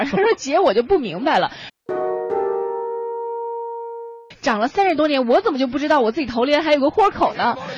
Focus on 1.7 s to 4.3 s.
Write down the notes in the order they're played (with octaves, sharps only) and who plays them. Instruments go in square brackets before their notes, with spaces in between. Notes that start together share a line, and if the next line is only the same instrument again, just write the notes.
[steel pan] F#4 A4 D#5 [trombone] A#4
[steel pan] G4 A4